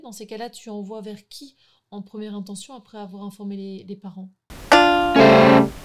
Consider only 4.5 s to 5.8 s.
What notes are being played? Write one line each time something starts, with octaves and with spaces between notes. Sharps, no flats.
D4 F4
C#3 G3 A3 C#4 C5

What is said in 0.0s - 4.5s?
Dans ces cas-là, tu envoies vers qui en première intention après avoir informé les, les parents?